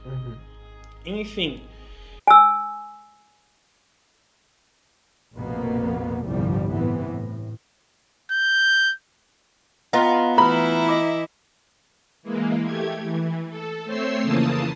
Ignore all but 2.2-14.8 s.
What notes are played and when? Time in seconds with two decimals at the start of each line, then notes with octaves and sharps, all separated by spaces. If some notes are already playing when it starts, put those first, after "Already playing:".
2.27 G#5 E6
5.34 F1 A#1 F2 B2 A#3 B3
6.24 G1 C2 A2 F3 G3
6.72 A2 C3 E3 B3
7.05 A2
8.31 G6
9.93 B3 F4 D#5 F5 A#5
10.38 E3 A3 E4 B4 A#5 B5 F6
10.89 D#5 E5 D6
12.23 E3 G#3 A#3
12.64 A3 G4 G#6
13.03 E3
13.49 A4
13.85 A3 C4 C5 C#5 E6 C7
14.23 F2 C#3 E3 A#3 A5 D#6